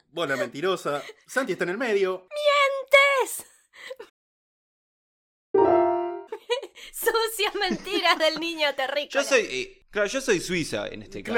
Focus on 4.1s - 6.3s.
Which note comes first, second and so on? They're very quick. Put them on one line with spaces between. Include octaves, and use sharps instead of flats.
G4 A#5 F4 E5 F5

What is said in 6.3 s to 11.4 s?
Sucias mentiras del niño terrícola. Yo soy. Claro, yo soy Suiza en este caso.